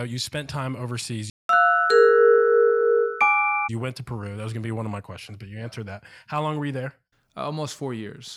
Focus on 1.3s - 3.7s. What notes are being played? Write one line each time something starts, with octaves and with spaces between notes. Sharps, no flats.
F5 E6 F#6
G#4 A#4
G#5 D6 D7